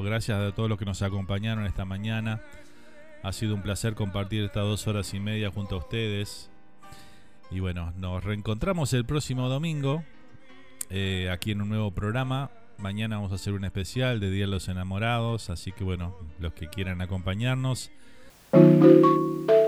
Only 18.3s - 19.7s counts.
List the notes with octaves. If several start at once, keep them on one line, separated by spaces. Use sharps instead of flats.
D#3 F#3 B3 D#4 F4
D4 E4 F#4 C5
C#6
A4 E5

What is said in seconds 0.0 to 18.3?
Gracias a todos los que nos acompañaron esta mañana. Ha sido un placer compartir estas dos horas y media junto a ustedes. Y bueno, nos reencontramos el próximo domingo eh, aquí en un nuevo programa. Mañana vamos a hacer un especial de Día de los Enamorados, así que bueno, los que quieran acompañarnos